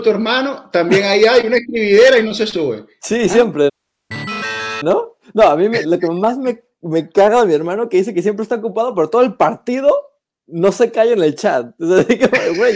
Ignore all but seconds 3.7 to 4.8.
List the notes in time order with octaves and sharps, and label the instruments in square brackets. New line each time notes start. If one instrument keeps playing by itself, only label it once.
[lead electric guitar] A2 D3 [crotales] B6
[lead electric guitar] G#3 A#3 [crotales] E6 D#7
[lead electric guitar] A4 C#5 [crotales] G6 A#6 E7
[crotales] G#6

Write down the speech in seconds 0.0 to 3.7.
tu hermano, también ahí hay una escribidera y no se sube. Sí, siempre,